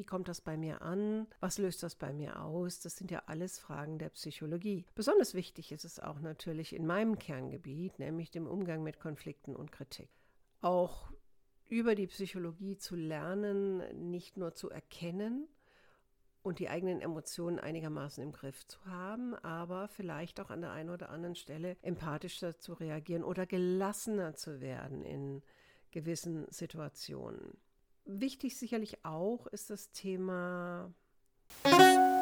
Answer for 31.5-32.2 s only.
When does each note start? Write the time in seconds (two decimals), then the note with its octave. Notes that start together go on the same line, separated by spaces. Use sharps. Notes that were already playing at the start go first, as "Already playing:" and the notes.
31.65 C#4
31.72 F4
31.79 F#4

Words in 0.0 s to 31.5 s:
kommt das bei mir an? Was löst das bei mir aus? Das sind ja alles Fragen der Psychologie. Besonders wichtig ist es auch natürlich in meinem Kerngebiet, nämlich dem Umgang mit Konflikten und Kritik. Auch über die Psychologie zu lernen, nicht nur zu erkennen, und die eigenen Emotionen einigermaßen im Griff zu haben, aber vielleicht auch an der einen oder anderen Stelle empathischer zu reagieren oder gelassener zu werden in gewissen Situationen. Wichtig sicherlich auch ist das Thema,